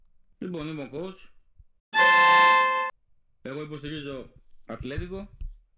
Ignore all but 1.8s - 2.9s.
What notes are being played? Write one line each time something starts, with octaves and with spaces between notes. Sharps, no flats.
C5 A5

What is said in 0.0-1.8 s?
Λοιπόν, είμαι ο coach.